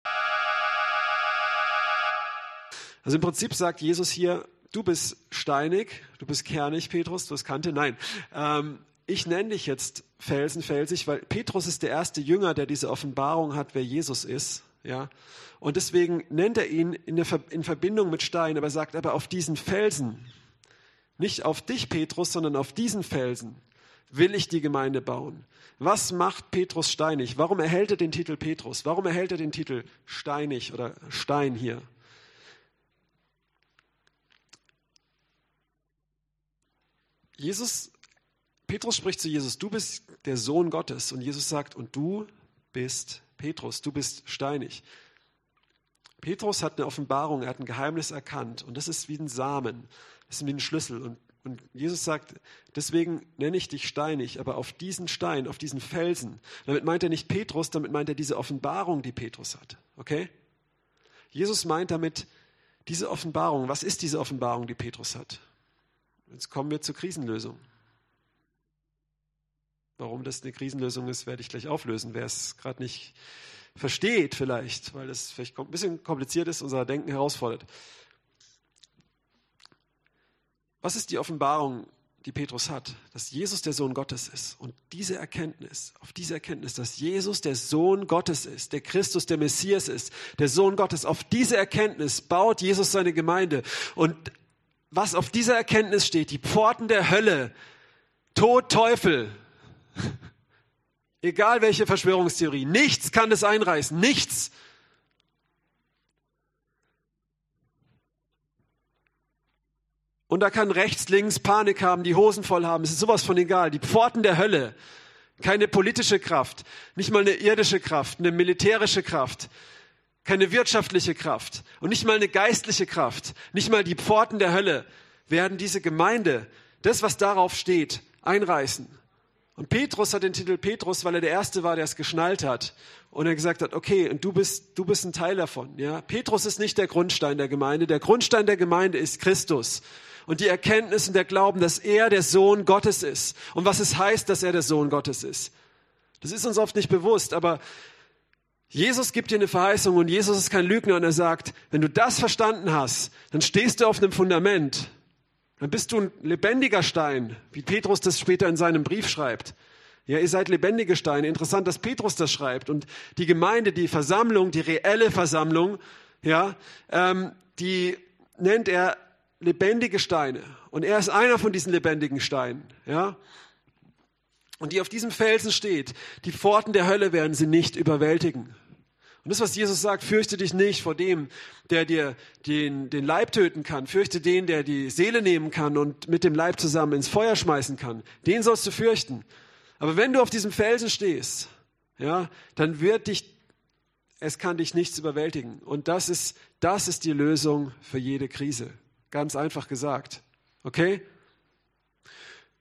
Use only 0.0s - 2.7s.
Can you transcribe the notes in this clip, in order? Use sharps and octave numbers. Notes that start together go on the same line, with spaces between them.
D#5 F5 F#5 G#5 D6 E6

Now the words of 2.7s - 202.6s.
Also im Prinzip sagt Jesus hier, du bist steinig, du bist kernig, Petrus, du hast Kante. Nein, ähm, ich nenne dich jetzt Felsen, felsig, weil Petrus ist der erste Jünger, der diese Offenbarung hat, wer Jesus ist. Ja, und deswegen nennt er ihn in, der, in Verbindung mit Stein, aber sagt aber auf diesen Felsen, nicht auf dich, Petrus, sondern auf diesen Felsen will ich die Gemeinde bauen. Was macht Petrus steinig? Warum erhält er den Titel Petrus? Warum erhält er den Titel steinig oder Stein hier? Jesus, Petrus spricht zu Jesus, du bist der Sohn Gottes. Und Jesus sagt, und du bist Petrus, du bist steinig. Petrus hat eine Offenbarung, er hat ein Geheimnis erkannt und das ist wie ein Samen, das ist wie ein Schlüssel. Und, und Jesus sagt, deswegen nenne ich dich steinig, aber auf diesen Stein, auf diesen Felsen, damit meint er nicht Petrus, damit meint er diese Offenbarung, die Petrus hat. Okay? Jesus meint damit diese Offenbarung. Was ist diese Offenbarung, die Petrus hat? Jetzt kommen wir zur Krisenlösung. Warum das eine Krisenlösung ist, werde ich gleich auflösen. Wer es gerade nicht versteht vielleicht, weil das vielleicht ein bisschen kompliziert ist, unser Denken herausfordert. Was ist die Offenbarung, die Petrus hat? Dass Jesus der Sohn Gottes ist. Und diese Erkenntnis, auf diese Erkenntnis, dass Jesus der Sohn Gottes ist, der Christus, der Messias ist, der Sohn Gottes, auf diese Erkenntnis baut Jesus seine Gemeinde. Und was auf dieser Erkenntnis steht, die Pforten der Hölle, Tod, Teufel, egal welche Verschwörungstheorie, nichts kann das einreißen, nichts. Und da kann rechts, links Panik haben, die Hosen voll haben, es ist sowas von egal. Die Pforten der Hölle, keine politische Kraft, nicht mal eine irdische Kraft, eine militärische Kraft, keine wirtschaftliche Kraft und nicht mal eine geistliche Kraft, nicht mal die Pforten der Hölle werden diese Gemeinde, das, was darauf steht, einreißen. Und Petrus hat den Titel Petrus, weil er der Erste war, der es geschnallt hat. Und er gesagt hat, okay, und du bist, du bist ein Teil davon. Ja? Petrus ist nicht der Grundstein der Gemeinde. Der Grundstein der Gemeinde ist Christus. Und die Erkenntnis und der Glauben, dass er der Sohn Gottes ist. Und was es heißt, dass er der Sohn Gottes ist. Das ist uns oft nicht bewusst, aber Jesus gibt dir eine Verheißung und Jesus ist kein Lügner und er sagt, wenn du das verstanden hast, dann stehst du auf einem Fundament. Dann bist du ein lebendiger Stein, wie Petrus das später in seinem Brief schreibt. Ja, ihr seid lebendige Steine. Interessant, dass Petrus das schreibt. Und die Gemeinde, die Versammlung, die reelle Versammlung, ja, ähm, die nennt er lebendige Steine. Und er ist einer von diesen lebendigen Steinen. Ja, und die auf diesem Felsen steht, die Pforten der Hölle werden sie nicht überwältigen. Und das, was Jesus sagt, fürchte dich nicht vor dem, der dir den, den Leib töten kann. Fürchte den, der die Seele nehmen kann und mit dem Leib zusammen ins Feuer schmeißen kann. Den sollst du fürchten. Aber wenn du auf diesem Felsen stehst, ja, dann wird dich, es kann dich nichts überwältigen. Und das ist, das ist die Lösung für jede Krise. Ganz einfach gesagt. Okay?